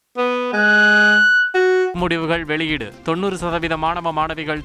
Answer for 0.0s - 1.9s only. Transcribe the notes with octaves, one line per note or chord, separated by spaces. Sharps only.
B3
G#3 F#6
F#4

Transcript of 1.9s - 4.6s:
முடிவுகள் வெளியீடு. தொண்ணூறு சதவீத மாணவ மாணவிகள்